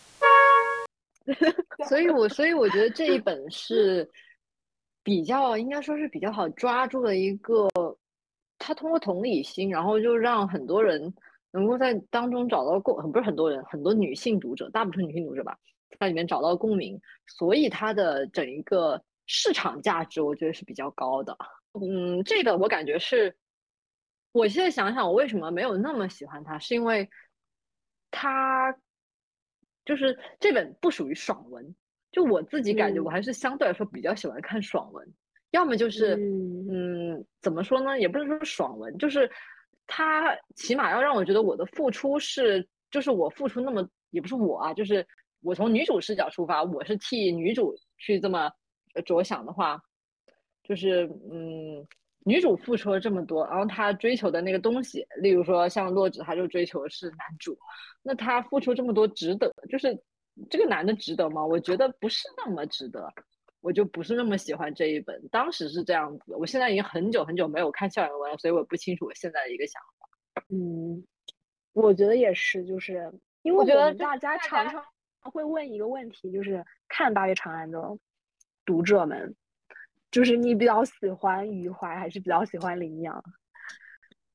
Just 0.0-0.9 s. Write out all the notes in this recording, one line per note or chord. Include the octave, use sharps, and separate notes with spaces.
A#4 C#5